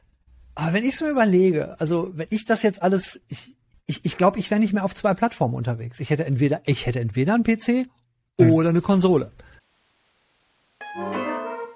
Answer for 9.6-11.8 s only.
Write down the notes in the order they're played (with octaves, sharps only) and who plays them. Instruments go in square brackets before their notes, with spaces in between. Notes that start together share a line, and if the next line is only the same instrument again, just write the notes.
[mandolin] G#5
[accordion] G#2 G3 F4
[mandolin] A3 B3 C5
[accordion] D#4 D5
A#4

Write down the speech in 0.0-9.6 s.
Aber wenn ich so überlege, also wenn ich das jetzt alles, ich ich, ich glaube, ich wäre nicht mehr auf zwei Plattformen unterwegs. Ich hätte entweder ich hätte entweder einen PC hm. oder eine Konsole.